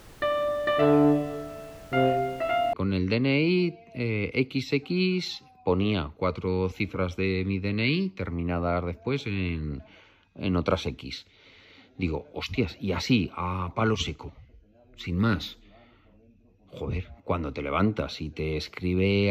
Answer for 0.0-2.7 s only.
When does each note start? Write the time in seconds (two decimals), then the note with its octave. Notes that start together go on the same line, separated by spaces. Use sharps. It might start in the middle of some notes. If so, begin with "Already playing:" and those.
0.22 D5
0.67 D5
0.79 D3 E5
1.92 C3 F5
2.40 E5
2.49 F5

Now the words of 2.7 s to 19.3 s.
con el DNI XX ponía cuatro cifras de mi DNI terminadas después en, otras X. Digo, hostias, y así, a palo seco, sin más. Joder, cuando te levantas y te escribe